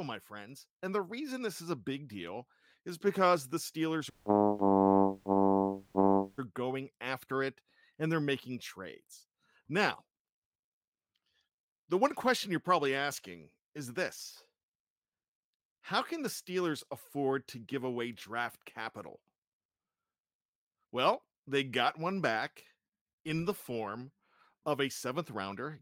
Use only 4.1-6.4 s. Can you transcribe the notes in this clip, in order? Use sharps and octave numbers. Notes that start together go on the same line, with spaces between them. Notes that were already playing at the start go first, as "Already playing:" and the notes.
G#2
G2
G2
G2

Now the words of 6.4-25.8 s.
are going after it and they're making trades. Now, the one question you're probably asking is this how can the Steelers afford to give away draft capital? Well, they got one back in the form of a seventh rounder,